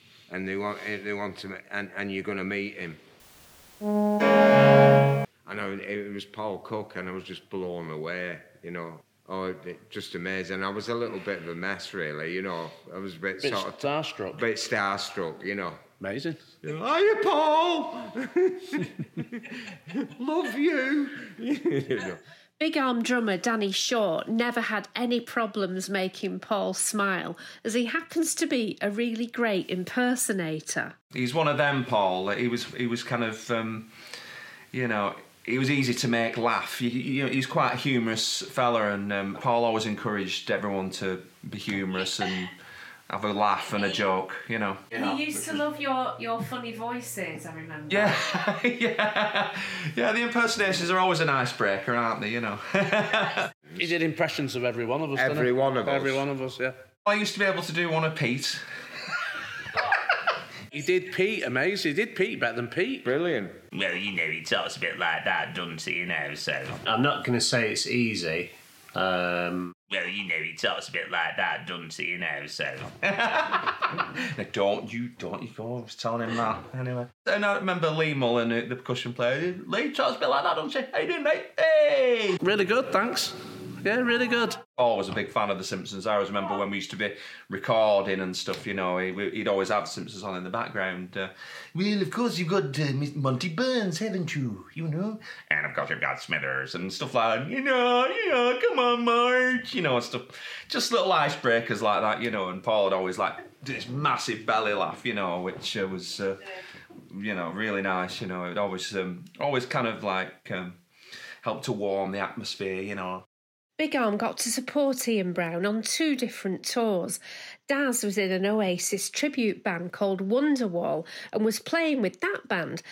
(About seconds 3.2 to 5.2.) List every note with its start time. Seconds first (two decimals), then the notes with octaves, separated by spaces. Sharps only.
3.82 G#3
4.21 E3 G#3 A#3 C#4
4.53 C#3